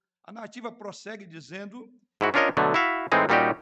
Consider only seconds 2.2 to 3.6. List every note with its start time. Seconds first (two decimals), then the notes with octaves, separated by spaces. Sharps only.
2.21 G#2 E4 F#4
2.34 C#4 D4 F4 A#4 C#5 D#5
2.57 B2 D3 F#3 A3
2.74 E4 F#4 E5 F5
3.12 A2 E3 G#3 C4 D#4 G#4
3.29 A#2 G3 C#4 D#4 F#4 G4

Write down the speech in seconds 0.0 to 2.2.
a narrativa prossegue dizendo